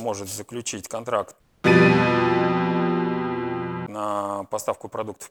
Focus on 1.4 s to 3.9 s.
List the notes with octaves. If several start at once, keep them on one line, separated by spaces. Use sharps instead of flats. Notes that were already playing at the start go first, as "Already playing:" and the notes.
F2 B2 G3 A6 D#7